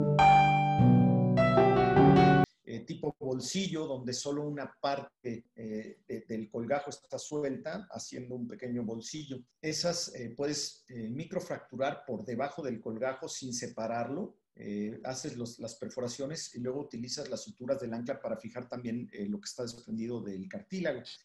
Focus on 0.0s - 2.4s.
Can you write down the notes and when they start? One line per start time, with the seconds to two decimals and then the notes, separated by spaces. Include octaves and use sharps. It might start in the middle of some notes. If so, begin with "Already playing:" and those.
Already playing: D3 G3 D4 A4
0.19 G5
0.78 B2 F#3 B3
1.37 E5
1.57 G4
1.76 F#4
1.96 D3 F#3 C#4 G4
2.16 F#4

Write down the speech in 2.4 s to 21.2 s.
eh, tipo bolsillo, donde solo una parte del colgajo está suelta, haciendo un pequeño bolsillo. Esas puedes microfracturar por debajo del colgajo sin separarlo eh, haces las perforaciones y luego utilizas las suturas del ancla para fijar también eh, lo que está desprendido del cartílago.